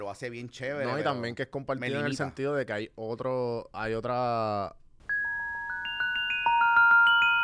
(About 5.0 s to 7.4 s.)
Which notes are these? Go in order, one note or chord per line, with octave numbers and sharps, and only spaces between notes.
G#6
A#5
A#5
A#5
F#6
F7
F#6
F7
D#7
A#5
F6
F6
F6
F#7
D#7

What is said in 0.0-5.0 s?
lo hace bien chévere. No, y también que es compartido en el sentido de que hay otro, hay otra,